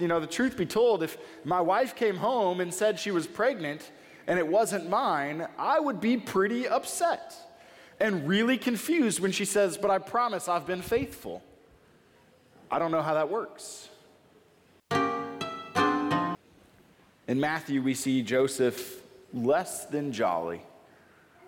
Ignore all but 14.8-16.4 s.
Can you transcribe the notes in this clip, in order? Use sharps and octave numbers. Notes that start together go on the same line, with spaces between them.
A#3 C#4 G4
E5
B3 C4 D4 G#4 C5
F3 D#4